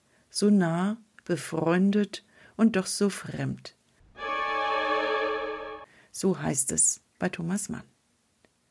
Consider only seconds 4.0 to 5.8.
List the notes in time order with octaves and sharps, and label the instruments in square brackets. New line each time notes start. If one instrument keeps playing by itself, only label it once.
[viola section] D#4 A4 C#5 D5 G#5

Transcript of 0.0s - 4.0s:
so nah, befreundet und doch so fremd.